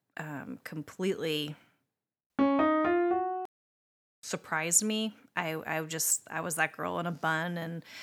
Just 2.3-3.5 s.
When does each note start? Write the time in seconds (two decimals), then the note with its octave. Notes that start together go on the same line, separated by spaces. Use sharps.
2.39 C#4
2.59 D#4
2.85 F4
3.11 F#4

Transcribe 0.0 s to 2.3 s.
um, completely